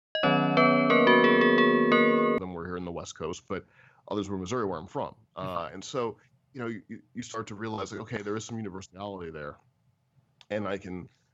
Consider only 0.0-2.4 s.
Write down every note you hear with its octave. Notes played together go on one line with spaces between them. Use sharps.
D#5
D#3 F#3 B3 C#4 C#5
B3 B4
A#3 A#4
F#4
G#4
G#4
G#4
A#3 A#4